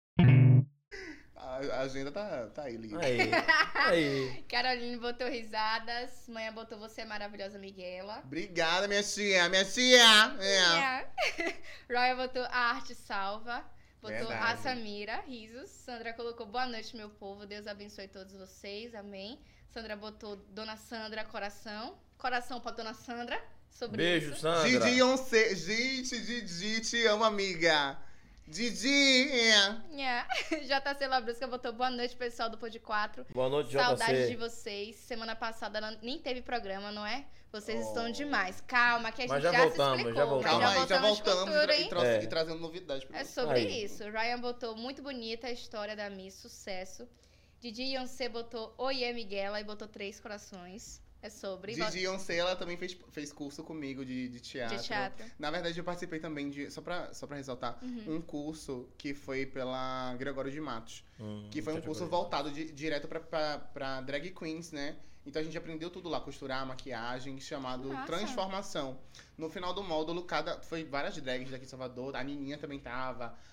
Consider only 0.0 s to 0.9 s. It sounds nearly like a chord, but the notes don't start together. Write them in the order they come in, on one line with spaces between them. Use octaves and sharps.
F3 B2 D3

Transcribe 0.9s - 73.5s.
A, agenda tá, tá aí, livre. Aí, aí. Caroline botou risadas. Manhã botou você é maravilhosa, Miguela. Obrigada, minha tia, minha tia. É. É. Botou a arte salva. Botou Verdade. a Samira, risos. Sandra colocou boa noite, meu povo. Deus abençoe todos vocês. Amém. Sandra botou Dona Sandra, coração. Coração pra Dona Sandra. Sobre Beijo, isso. Sandra. Didi Once. Gente, Didi, te amo, amiga. Didi. Yeah. JC Labrusca botou boa noite, pessoal do Pod 4. Boa noite, Saudades JC. de vocês. Semana passada ela nem teve programa, não é? Vocês Oh. estão demais. Calma, que a Mas gente já já, voltamos, se já explicou. voltamos. mas Calma aí, já voltamos com voltamos e, e, tra- É. e trazendo novidades pra É sobre Aí. isso. Ryan botou muito bonita a história da Miss, sucesso. Didi Yonsei botou Oiê Miguela e botou três corações. É sobre. Didi Once, ela também fez, fez curso comigo de, de teatro. De teatro. Na verdade, eu participei também de. Só pra, só pra ressaltar, Uhum. um curso que foi pela Gregório de Matos. Hum, Que foi um curso voltado de- direto pra, pra, pra drag queens, né? Então a gente aprendeu tudo lá, costurar, maquiagem, chamado Massa. Transformação. No final do módulo, cada. Foi várias drags daqui em Salvador, a Nininha também tava,